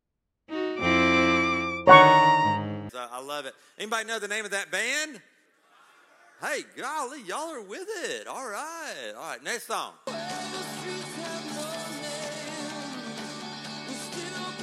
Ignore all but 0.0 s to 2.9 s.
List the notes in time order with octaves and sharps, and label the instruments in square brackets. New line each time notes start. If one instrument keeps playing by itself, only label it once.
[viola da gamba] D#4 F#4
[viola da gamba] F2 C4 E4 [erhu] D6
[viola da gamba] D3 D#3 [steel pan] C#5 F#5 C#6 [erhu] A#5
[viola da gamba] G#2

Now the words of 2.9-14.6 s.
So I love it. Anybody know the name of that band? Hey, golly, y'all are with it. All right. All right, next song.